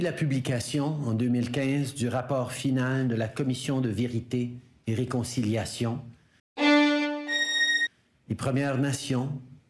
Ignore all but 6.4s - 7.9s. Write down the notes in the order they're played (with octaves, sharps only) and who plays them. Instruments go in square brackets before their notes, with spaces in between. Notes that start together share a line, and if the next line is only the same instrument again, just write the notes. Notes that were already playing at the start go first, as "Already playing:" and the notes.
[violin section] D4
A#6